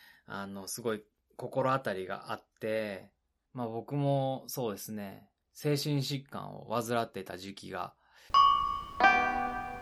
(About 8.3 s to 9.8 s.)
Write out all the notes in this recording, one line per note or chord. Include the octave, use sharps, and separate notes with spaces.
C#6 D6
B3 G4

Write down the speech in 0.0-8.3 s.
あの、すごい心当たりがあって、まあ僕もそうですね、精神疾患を患ってた時期が